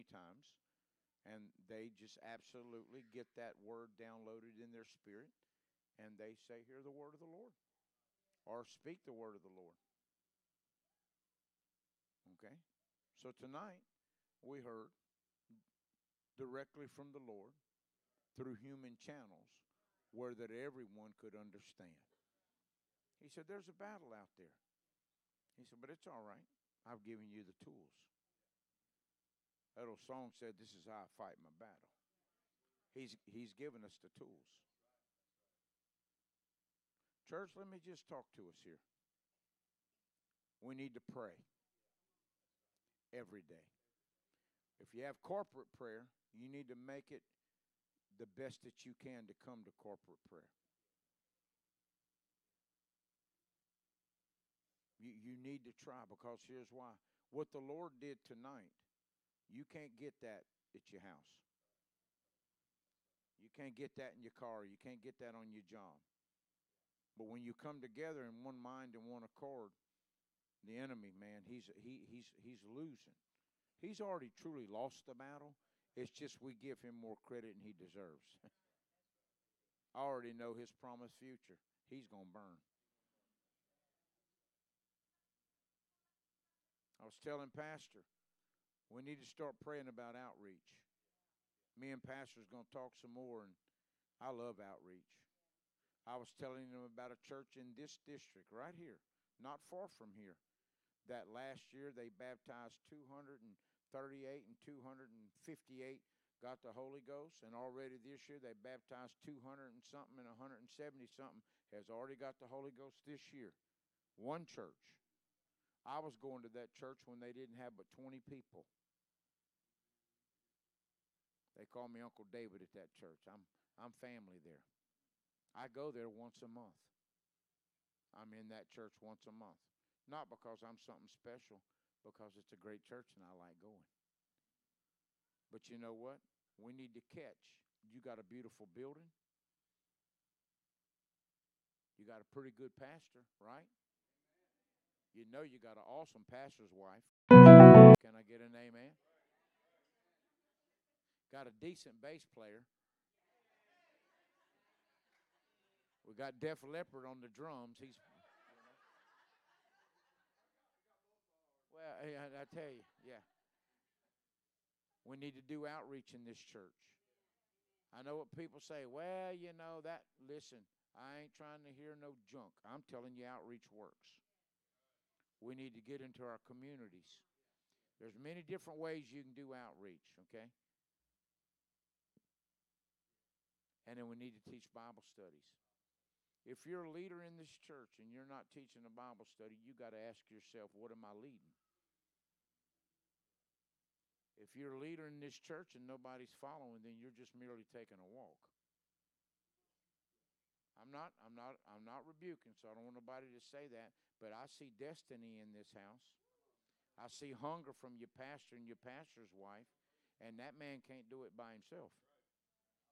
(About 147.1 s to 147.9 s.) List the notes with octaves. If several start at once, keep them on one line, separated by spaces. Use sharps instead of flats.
C3 F#3 B3 B4
E4
F#4
C3 F#3 A3 B3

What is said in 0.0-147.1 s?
times, and they just absolutely get that word downloaded in their spirit, and they say, Hear the word of the Lord, or speak the word of the Lord. Okay? So tonight, we heard directly from the Lord through human channels where that everyone could understand. He said, There's a battle out there. He said, But it's all right. I've given you the tools. That old song said, This is how I fight my battle. He's, he's given us the tools. Church, let me just talk to us here. We need to pray every day. If you have corporate prayer, you need to make it the best that you can to come to corporate prayer. You, you need to try because here's why. What the Lord did tonight, you can't get that at your house. You can't get that in your car. You can't get that on your job. But when you come together in one mind and one accord, the enemy, man, he's he he's he's losing. He's already truly lost the battle. It's just we give him more credit than he deserves. I already know his promised future. He's going to burn. I was telling Pastor, we need to start praying about outreach. Me and Pastor's going to talk some more, and I love outreach. I was telling him about a church in this district right here, not far from here, that last year they baptized 238 and 258 got the Holy Ghost, and already this year they baptized 200 and something and 170 something has already got the Holy Ghost this year. One church. I was going to that church when they didn't have but 20 people. They call me Uncle David at that church. I'm I'm family there. I go there once a month. I'm in that church once a month. Not because I'm something special, because it's a great church and I like going. But you know what? We need to catch. You got a beautiful building. You got a pretty good pastor, right? You know you got an awesome pastor's wife.